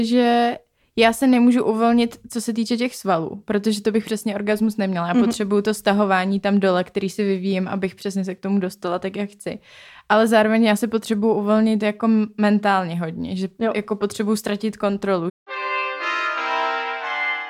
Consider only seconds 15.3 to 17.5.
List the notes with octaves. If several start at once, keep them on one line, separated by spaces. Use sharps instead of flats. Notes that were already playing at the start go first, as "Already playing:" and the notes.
D4 G4 C5
E4 F4 A4 D#5
C4 E4 A#4
D4 F#5 G#5 A5 B5 C6